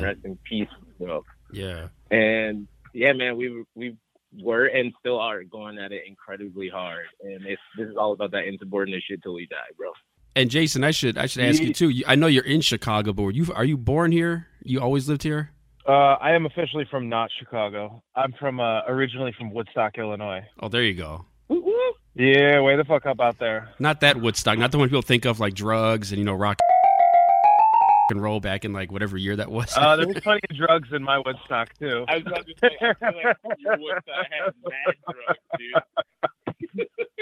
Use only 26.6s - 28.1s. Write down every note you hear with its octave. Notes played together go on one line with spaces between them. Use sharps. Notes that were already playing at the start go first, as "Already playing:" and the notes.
Already playing: E5 F5
F#5
G5
F5
F5
G5
G#5
A5
A#5
G5
G#5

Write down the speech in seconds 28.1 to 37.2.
and roll back in like whatever year that was. Uh, there was plenty of drugs in my Woodstock too. I was about to say, I feel like you would have mad drugs, dude.